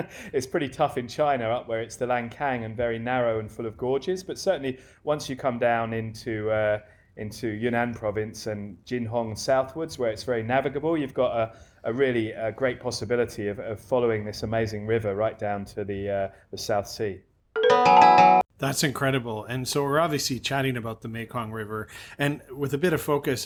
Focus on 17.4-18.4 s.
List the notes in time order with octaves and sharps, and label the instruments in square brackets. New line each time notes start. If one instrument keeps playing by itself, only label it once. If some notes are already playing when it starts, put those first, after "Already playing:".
[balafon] A4
B4
[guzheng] B3 [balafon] C#5
[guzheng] F#3 [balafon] G#5
[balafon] A5
[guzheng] E4 [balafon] G#5
[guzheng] F#3 [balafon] G#5